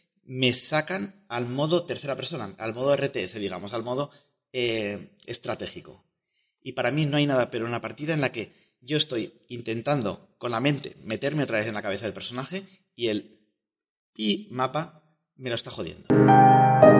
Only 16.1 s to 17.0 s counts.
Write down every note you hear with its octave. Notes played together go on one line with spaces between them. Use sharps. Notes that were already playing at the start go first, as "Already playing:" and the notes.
Already playing: C3 D#3 G#3
G5
C3 D#3 G#3 D#5